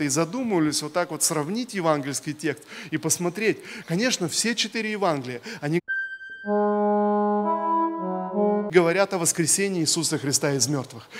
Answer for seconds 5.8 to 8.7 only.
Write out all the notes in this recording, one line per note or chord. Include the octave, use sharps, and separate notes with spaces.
G6
G#3
E4
F#3
G#3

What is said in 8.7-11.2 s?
говорят о воскресении Иисуса Христа из мертвых.